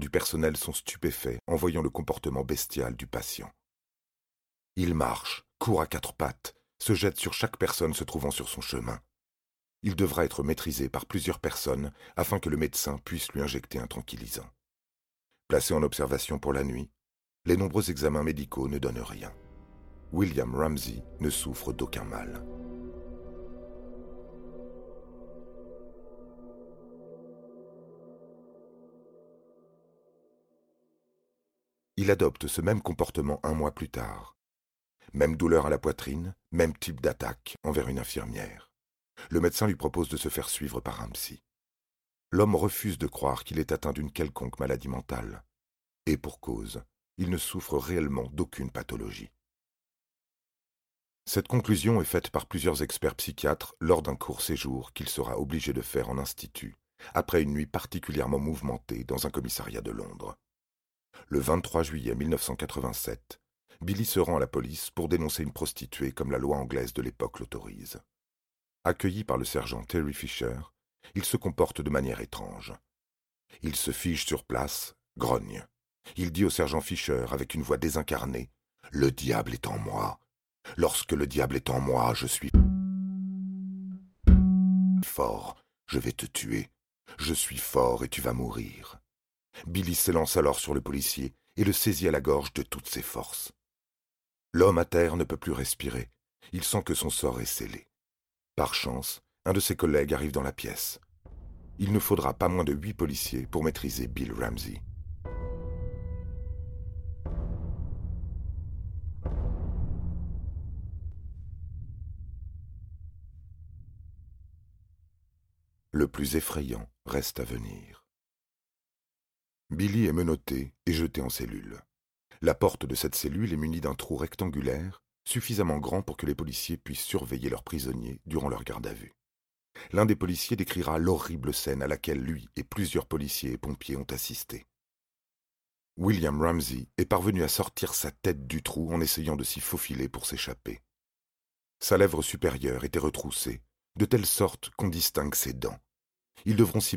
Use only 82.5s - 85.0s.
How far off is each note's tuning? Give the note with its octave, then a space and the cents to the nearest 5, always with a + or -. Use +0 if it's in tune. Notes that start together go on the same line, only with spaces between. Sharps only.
F#3 +40
F#3 +20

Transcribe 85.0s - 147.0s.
fort. Je vais te tuer. Je suis fort et tu vas mourir. Billy s'élance alors sur le policier et le saisit à la gorge de toutes ses forces. L'homme à terre ne peut plus respirer. Il sent que son sort est scellé. Par chance, un de ses collègues arrive dans la pièce. Il ne faudra pas moins de huit policiers pour maîtriser Bill Ramsey. Le plus effrayant reste à venir. Billy est menotté et jeté en cellule. La porte de cette cellule est munie d'un trou rectangulaire, suffisamment grand pour que les policiers puissent surveiller leurs prisonniers durant leur garde à vue. L'un des policiers décrira l'horrible scène à laquelle lui et plusieurs policiers et pompiers ont assisté. William Ramsey est parvenu à sortir sa tête du trou en essayant de s'y faufiler pour s'échapper. Sa lèvre supérieure était retroussée, de telle sorte qu'on distingue ses dents. Ils devront s'y